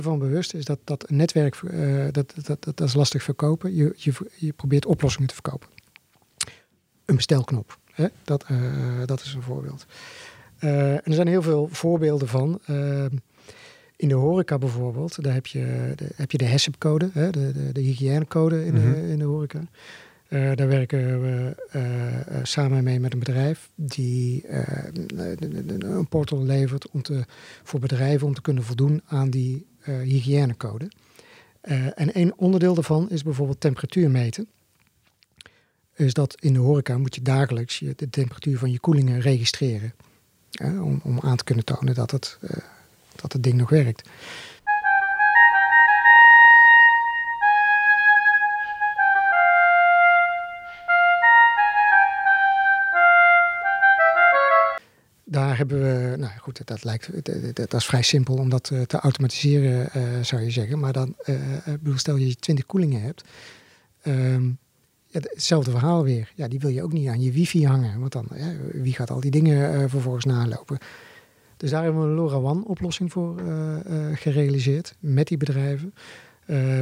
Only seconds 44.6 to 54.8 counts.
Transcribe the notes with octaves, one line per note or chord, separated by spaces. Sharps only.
G#5
G5
G5
G#5
A#5
G5
A#5
G#5
A#5
G#5
G#5
G5
G5
F5
F5
A#5
G#5
G#5
G5
G5
F5
G5
G5
E5
F5
C#5
E5